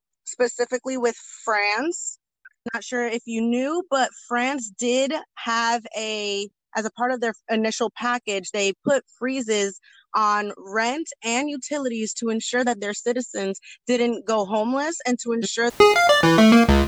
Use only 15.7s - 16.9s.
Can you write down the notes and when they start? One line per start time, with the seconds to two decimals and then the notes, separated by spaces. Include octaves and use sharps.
15.80 G#4
15.96 F5
16.09 D5
16.23 E3
16.38 A3
16.52 A#3
16.69 C#2